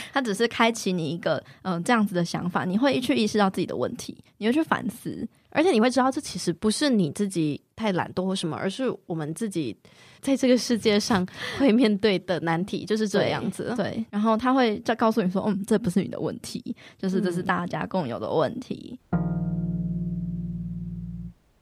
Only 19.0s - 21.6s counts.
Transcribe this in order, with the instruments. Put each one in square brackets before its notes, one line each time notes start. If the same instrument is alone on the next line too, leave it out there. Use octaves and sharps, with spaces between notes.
[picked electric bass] A#1 D#3 F3